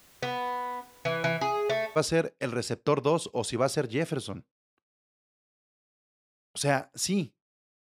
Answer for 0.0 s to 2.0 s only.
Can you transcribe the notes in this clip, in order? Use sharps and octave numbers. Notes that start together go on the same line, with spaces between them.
B3
E3
E3
G#4
A3